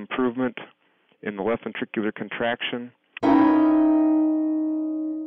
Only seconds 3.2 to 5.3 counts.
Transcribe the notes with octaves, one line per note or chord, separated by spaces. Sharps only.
C#4 D#4 E4 A#4 E5 G5